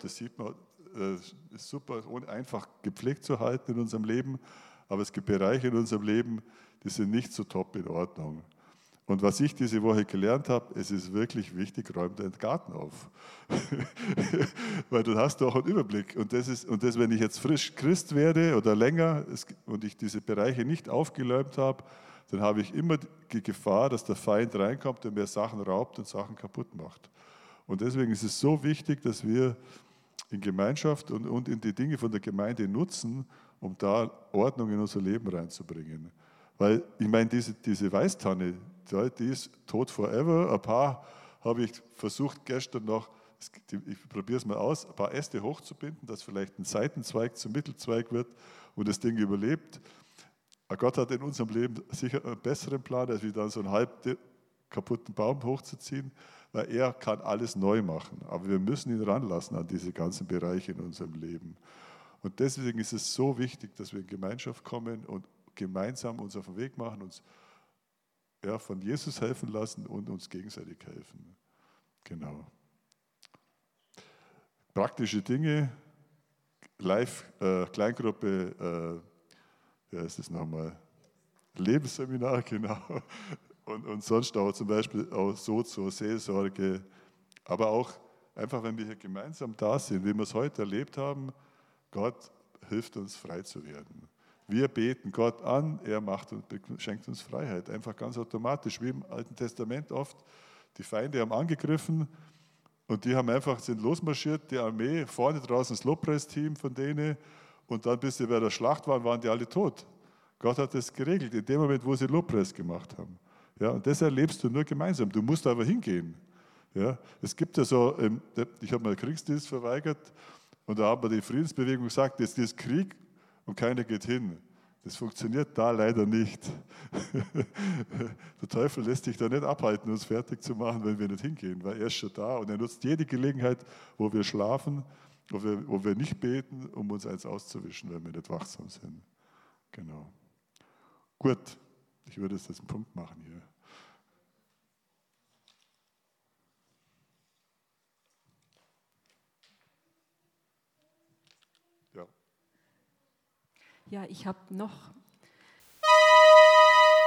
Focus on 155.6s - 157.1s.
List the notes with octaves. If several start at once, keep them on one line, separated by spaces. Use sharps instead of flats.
D#5 B5